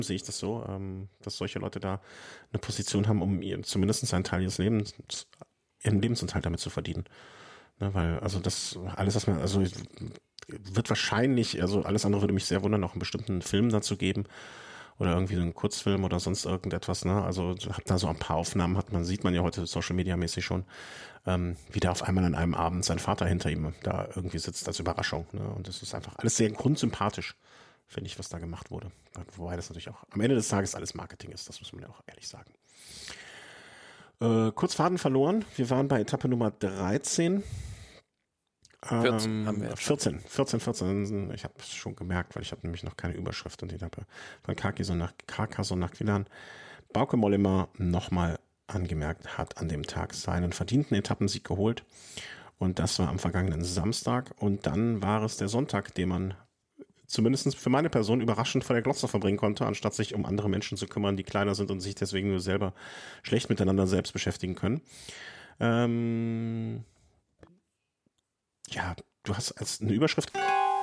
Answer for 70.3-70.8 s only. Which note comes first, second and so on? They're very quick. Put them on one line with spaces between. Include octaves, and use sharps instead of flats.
G4 F#5 C#5 C5 G#5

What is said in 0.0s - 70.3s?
sehe ich das so, ähm, dass solche Leute da eine Position haben, um ihr zumindest einen Teil ihres Lebens ihren Lebensunterhalt damit zu verdienen. Ne, weil, also das, alles, was man, also wird wahrscheinlich, also alles andere würde mich sehr wundern, auch einen bestimmten Film dazu geben oder irgendwie so einen Kurzfilm oder sonst irgendetwas, ne? Also hab da so ein paar Aufnahmen, hat man, sieht man ja heute Social Media mäßig schon, ähm, wie da auf einmal an einem Abend sein Vater hinter ihm da irgendwie sitzt als Überraschung, ne? Und das ist einfach alles sehr grundsympathisch, finde ich, was da gemacht wurde. Wobei das natürlich auch am Ende des Tages alles Marketing ist, das muss man ja auch ehrlich sagen. Äh, kurz Faden verloren. Wir waren bei Etappe Nummer 13. 14 ähm, haben wir 14, 14, 14. Ich habe es schon gemerkt, weil ich habe nämlich noch keine Überschrift und die Etappe von Carcassonne nach, Carcassonne nach Quilan. Bauke Mollema nochmal angemerkt, hat an dem Tag seinen verdienten Etappensieg geholt. Und das war am vergangenen Samstag. Und dann war es der Sonntag, den man zumindest für meine Person überraschend vor der Glotze verbringen konnte, anstatt sich um andere Menschen zu kümmern, die kleiner sind und sich deswegen nur selber schlecht miteinander selbst beschäftigen können. Ähm, ja, du hast als eine Überschrift